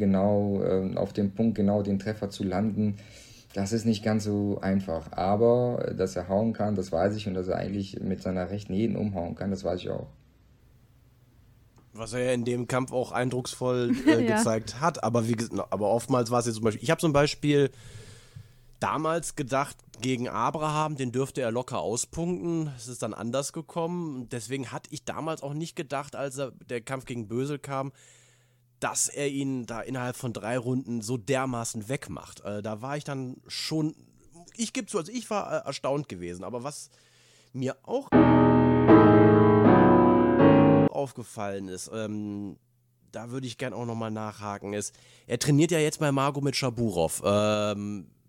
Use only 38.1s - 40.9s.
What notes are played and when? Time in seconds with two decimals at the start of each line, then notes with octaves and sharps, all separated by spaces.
38.12 E2 B2 G#3 D#4
38.88 A2 E3 G#3 D#4 A4
39.64 C#2 C#3 F#3 B3 D#4
40.39 G#2 D#3 A3 C#4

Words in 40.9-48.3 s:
aufgefallen ist, ähm, da würde ich gern auch nochmal nachhaken, ist, er trainiert ja jetzt bei Margot mit Schaburov. Ähm,